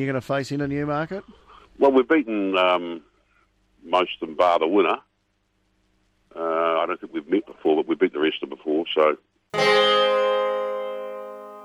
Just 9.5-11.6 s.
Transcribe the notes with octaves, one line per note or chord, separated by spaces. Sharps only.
G#3 C4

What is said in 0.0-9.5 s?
you're going to face in a Newmarket? Well, we've beaten um, most of them bar the winner. Uh, I don't think we've met before, but we beat the rest of them before, so